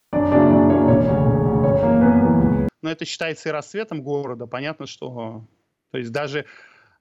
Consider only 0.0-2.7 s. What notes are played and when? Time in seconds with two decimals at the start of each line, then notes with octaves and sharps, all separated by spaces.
0.13 F#2 D4 D5
0.31 C#3 F#3 A#3 D4 E4 D5
0.50 F#2 D4 D5
0.70 C#3 F#3 A#3 C#4 E4 C#5
0.88 E1 C#4 C#5
1.07 D2 C#3
1.25 E1
1.45 D2 C#3
1.63 F#2 C#4 C#5
1.83 E3 A#3
2.01 F#2 B3 B4
2.20 E3 A#3
2.39 C#2